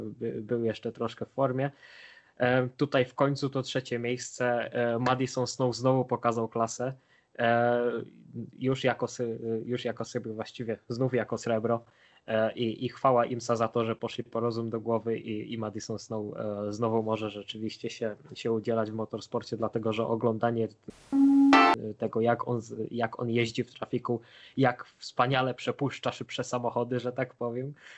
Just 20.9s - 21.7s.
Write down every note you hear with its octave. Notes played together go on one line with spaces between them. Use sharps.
C#4
F4 G4 A4